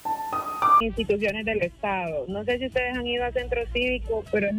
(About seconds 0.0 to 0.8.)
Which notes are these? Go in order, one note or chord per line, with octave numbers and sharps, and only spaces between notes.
A5
D#6
D6